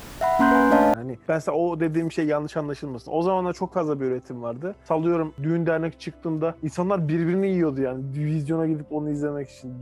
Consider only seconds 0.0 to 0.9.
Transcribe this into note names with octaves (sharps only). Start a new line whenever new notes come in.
E5 F#5 B5
A#3 C#4 A#5 C6 F#6 G6
B4 G#5
A3 D4 C#5 D#5 F5 A5